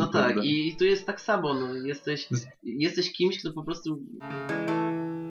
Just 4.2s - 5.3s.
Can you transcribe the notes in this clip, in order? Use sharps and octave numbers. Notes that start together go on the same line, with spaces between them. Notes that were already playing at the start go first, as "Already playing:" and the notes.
Already playing: C#3 A3
C#3
E3 G#3
E3 A3